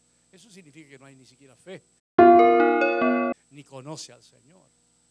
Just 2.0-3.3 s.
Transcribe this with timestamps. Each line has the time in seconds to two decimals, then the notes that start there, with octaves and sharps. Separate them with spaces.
2.18 B3 F4
2.39 A#4
2.60 D#4
2.81 C#5
3.01 B3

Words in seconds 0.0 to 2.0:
Eso significa que no hay ni siquiera fe,